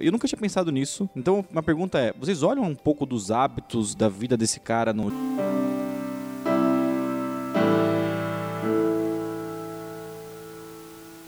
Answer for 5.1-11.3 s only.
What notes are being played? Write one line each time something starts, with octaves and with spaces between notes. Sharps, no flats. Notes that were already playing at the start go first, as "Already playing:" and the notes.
Already playing: D3 C4
C3 G3 D4
C3 G3 E4
A2 E3 G3 E4
A2 E3 A3 E4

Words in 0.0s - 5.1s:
Eu nunca tinha pensado nisso. Então, uma pergunta é: vocês olham um pouco dos hábitos da vida desse cara no